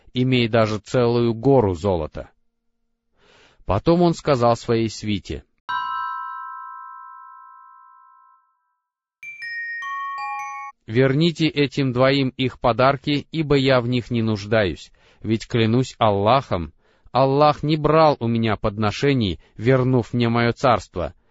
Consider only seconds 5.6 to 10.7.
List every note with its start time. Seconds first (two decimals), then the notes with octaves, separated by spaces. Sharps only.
5.69 B5 C6 E6 G6
9.23 D7
9.42 A#6
9.82 C#6
10.18 G#5
10.39 C#7